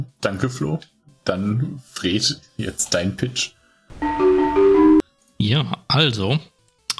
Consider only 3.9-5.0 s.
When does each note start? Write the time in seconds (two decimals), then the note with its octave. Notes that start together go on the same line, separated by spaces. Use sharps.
4.02 D4
4.20 F#4
4.38 D4
4.56 G4
4.74 D#4